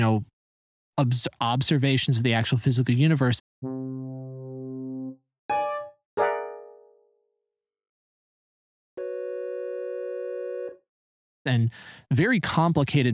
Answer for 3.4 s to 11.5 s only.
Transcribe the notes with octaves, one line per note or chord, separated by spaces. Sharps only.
C3
D5 G#5
G#4 A#4 D5 E5 F#5
F#4 B4 C#5